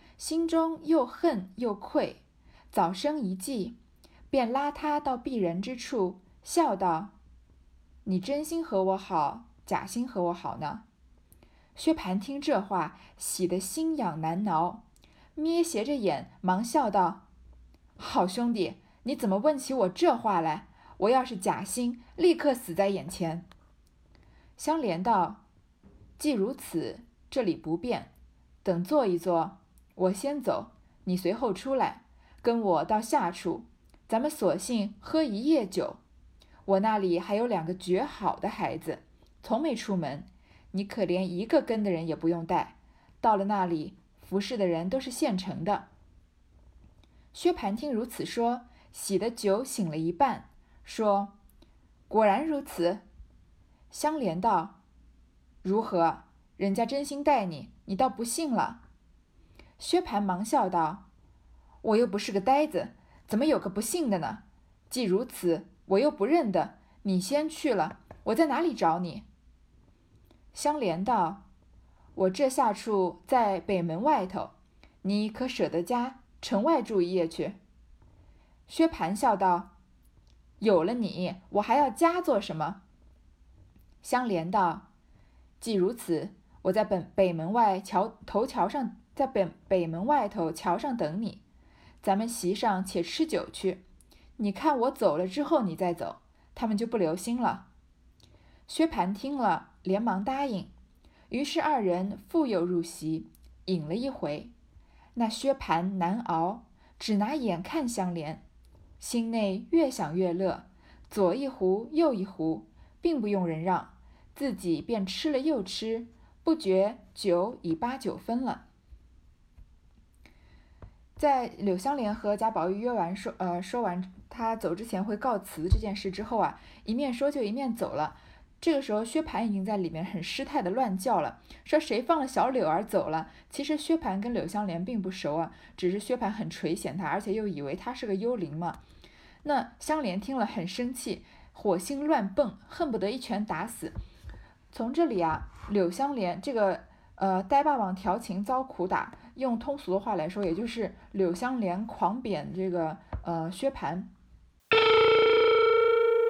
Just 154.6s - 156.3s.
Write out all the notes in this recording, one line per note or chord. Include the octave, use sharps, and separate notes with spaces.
A4 A#4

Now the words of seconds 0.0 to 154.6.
心中又恨又愧，早生一计，便拉他到避人之处，笑道：“你真心和我好，假心和我好呢？”薛蟠听这话，喜得心痒难挠，眯斜着眼，忙笑道：“好兄弟，你怎么问起我这话来？我要是假心，立刻死在眼前。”香莲道：“既如此。”这里不便，等坐一坐，我先走，你随后出来，跟我到下处，咱们索性喝一夜酒。我那里还有两个绝好的孩子，从没出门，你可连一个跟的人也不用带。到了那里，服侍的人都是现成的。薛蟠听如此说，喜的酒醒了一半，说：“果然如此。”香莲道：“如何？”人家真心待你，你倒不信了。薛蟠忙笑道：“我又不是个呆子，怎么有个不信的呢？既如此，我又不认得你，先去了，我在哪里找你？”香莲道：“我这下处在北门外头，你可舍得家城外住一夜去？”薛蟠笑道：“有了你，我还要家做什么？”香莲道：“既如此。”我在北北门外桥头桥上，在北北门外头桥上等你，咱们席上且吃酒去。你看我走了之后，你再走，他们就不留心了。薛蟠听了，连忙答应。于是二人复又入席，饮了一回。那薛蟠难熬，只拿眼看香莲，心内越想越乐，左一壶右一壶，并不用人让，自己便吃了又吃。不觉酒已八九分了，在柳香莲和贾宝玉约完说，呃，说完他走之前会告辞这件事之后啊，一面说就一面走了。这个时候，薛蟠已经在里面很失态的乱叫了，说谁放了小柳儿走了？其实薛蟠跟柳香莲并不熟啊，只是薛蟠很垂涎他，而且又以为他是个幽灵嘛。那香莲听了很生气，火星乱蹦，恨不得一拳打死。从这里啊，柳香莲这个呃呆霸王调情遭苦打，用通俗的话来说，也就是柳香莲狂贬这个呃薛蟠。